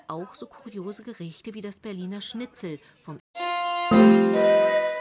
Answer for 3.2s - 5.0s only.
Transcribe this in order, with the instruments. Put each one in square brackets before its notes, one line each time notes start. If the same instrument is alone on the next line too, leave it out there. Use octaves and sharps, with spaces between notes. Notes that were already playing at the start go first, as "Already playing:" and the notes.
[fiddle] F4
[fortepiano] F3 G3 C4 [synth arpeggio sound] A3
[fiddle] B4 [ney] D#5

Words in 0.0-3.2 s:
auch so kuriose Gerichte wie das Berliner Schnitzel vom